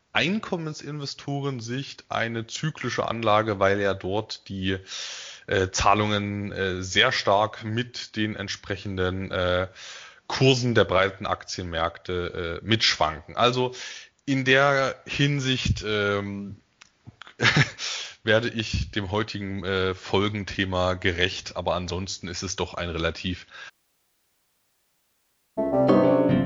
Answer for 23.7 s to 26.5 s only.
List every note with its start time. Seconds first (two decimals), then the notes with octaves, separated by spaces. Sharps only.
25.57 C#2 A3
25.72 C3 G3
25.89 G2 C3 B3 D#4 C#5
26.03 C#3 F#3 D4
26.29 G1 C#3 F3 C4